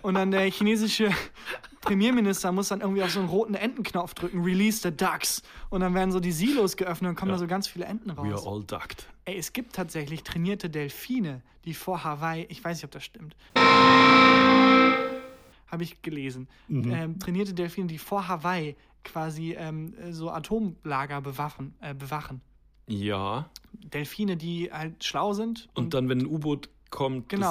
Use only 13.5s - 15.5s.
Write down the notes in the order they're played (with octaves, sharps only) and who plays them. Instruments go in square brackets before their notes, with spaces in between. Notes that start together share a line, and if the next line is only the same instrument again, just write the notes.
[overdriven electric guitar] C4 A#4